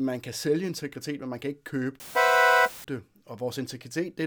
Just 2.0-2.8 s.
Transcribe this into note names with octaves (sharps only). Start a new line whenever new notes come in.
B4 C5 E5 F#5 B5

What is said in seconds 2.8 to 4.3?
det. Og vores integritet, det er